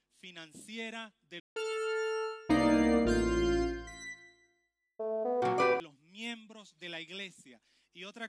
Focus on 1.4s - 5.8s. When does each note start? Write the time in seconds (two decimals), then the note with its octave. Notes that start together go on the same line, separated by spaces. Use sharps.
1.56 A4 F6
2.49 C2 A#3 B3 D#4 D5 C7
3.05 A1 F4 C6 G6
3.87 B6
4.99 A3
5.24 B3
5.42 A#2 F#3 F#4
5.58 G4 B4 D5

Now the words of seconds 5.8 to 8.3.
los miembros de la iglesia. Y otra